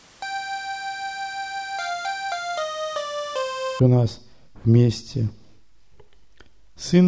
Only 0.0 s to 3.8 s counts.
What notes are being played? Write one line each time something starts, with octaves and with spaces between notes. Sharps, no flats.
G5
F5
G5
F5
D#5
D5
C5